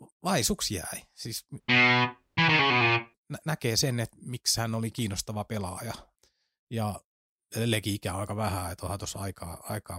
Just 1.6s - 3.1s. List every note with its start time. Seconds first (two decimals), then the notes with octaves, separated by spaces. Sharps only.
1.70 B2
2.38 E3
2.49 D#3
2.59 C#3
2.70 B2
2.80 A#2